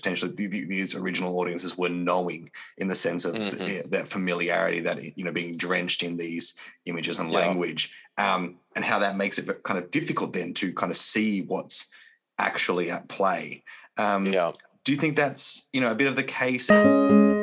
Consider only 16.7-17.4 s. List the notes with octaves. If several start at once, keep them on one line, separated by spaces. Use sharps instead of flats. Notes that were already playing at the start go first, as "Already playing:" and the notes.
Already playing: G#3 D#5
C#4
G#3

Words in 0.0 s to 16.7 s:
potentially these original audiences were knowing in the sense of mm-hmm. the, that familiarity, that you know, being drenched in these images and yeah. language, um, and how that makes it kind of difficult then to kind of see what's actually at play. Um, yeah. Do you think that's you know a bit of the case?